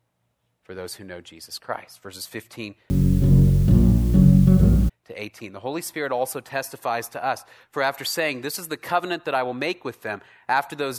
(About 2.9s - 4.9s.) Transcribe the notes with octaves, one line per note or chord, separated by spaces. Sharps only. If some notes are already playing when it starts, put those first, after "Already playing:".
Already playing: F#1 F#2 C#3
F#1 F#2 C#3
A#1 A#2 F#3
F#1 F#2 C#3 F#3
F#3
A#1 G#2 D#3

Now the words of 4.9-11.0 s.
to 18. The Holy Spirit also testifies to us. For after saying, This is the covenant that I will make with them after those